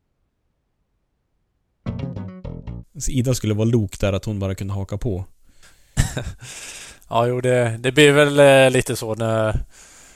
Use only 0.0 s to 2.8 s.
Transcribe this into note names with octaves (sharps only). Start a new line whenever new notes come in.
F1 F2 A#2 A3
D2 C3 F3 B3
G2 F#3 B3
F#3
E1
A#1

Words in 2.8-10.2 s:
Ida skulle vara lok där, att hon bara kunde haka på. ja, jo det, det blir väl lite så när,